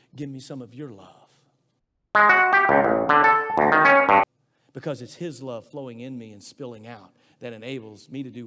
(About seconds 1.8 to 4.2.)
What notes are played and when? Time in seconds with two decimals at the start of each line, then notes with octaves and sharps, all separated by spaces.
2.15 G#3
2.29 F#4
2.53 G4
2.69 C#2
2.84 A1
3.09 D3
3.24 A4
3.57 D2
3.72 D#3
3.85 C#4
4.09 G2